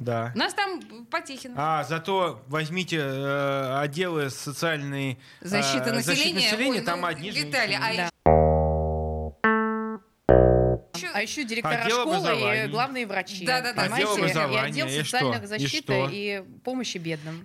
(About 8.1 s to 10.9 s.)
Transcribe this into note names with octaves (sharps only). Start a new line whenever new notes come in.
D#2
A3
B1